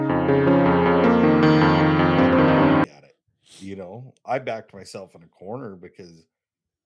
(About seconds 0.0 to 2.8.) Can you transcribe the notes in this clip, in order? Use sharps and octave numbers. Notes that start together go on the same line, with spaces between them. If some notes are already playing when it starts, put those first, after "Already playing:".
Already playing: C#3 D#4
F2
C#3
F3 C#4
F2
F2
F2 A#3
D#3
D#3
F2
D#3
F2
G2 C4
C4
D#3
D#4
G2 C#4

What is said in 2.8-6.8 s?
at it. You know, I backed myself in a corner because